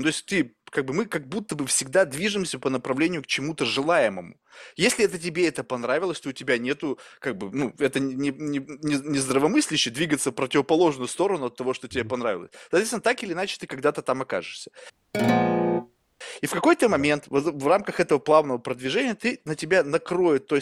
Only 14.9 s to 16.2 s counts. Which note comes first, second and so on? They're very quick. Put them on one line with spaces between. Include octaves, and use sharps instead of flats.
G#3 A#2 B3 F3